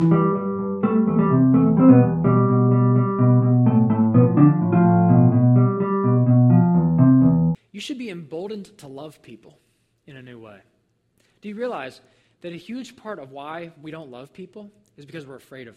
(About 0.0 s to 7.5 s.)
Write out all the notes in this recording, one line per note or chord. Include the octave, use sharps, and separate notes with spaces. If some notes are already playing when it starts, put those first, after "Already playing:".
Already playing: E3
G2 G3
G3
G2
G3 A3
E2 A3
G3
C3
E2 A3
G3 C4
B2 B3
E2
B2 G3
B2
G3
G3
B2
B2
A2 A3
A2 A3
B2 F3 B3
D3 F3 D4
A2
F3 F4
A2
B2
B2
G3
G3
B2
B2
F3
E2
C3
E2